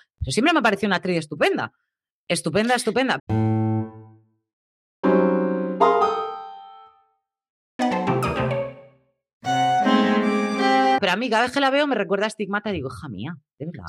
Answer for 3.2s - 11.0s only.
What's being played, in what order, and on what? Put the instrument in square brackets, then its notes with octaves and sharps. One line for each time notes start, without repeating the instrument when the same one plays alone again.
[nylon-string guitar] A2
[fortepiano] F#3 G3 C4 C#4 D#4
G#4 A#4 F5 A#5 C6 D#6
A4 G5 D#6
[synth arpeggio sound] B3 D#4 B4 F#5
F#3 A4 C5
C3 E3 F3 A3 C4 G4
C#2 E3 A#3 D5 D#6
C3 A3 C4 G4
C#5
[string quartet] C3 F#5
G#3 A3 B3 C4 D#4 C5
G#3 C4 D6
C4 G4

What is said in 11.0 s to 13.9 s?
Pero a mí cada vez que la veo me recuerda a Stigmata y digo, hija mía, de verdad.